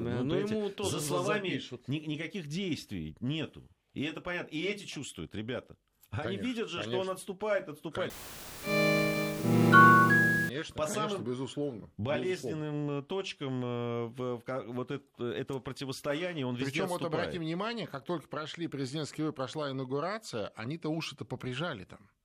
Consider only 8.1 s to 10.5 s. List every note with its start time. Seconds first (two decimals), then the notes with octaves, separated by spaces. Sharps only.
8.66 D#3 G#3 D5
9.39 A#2 E3 G3
9.72 C#6 F6 F#6
10.10 G#6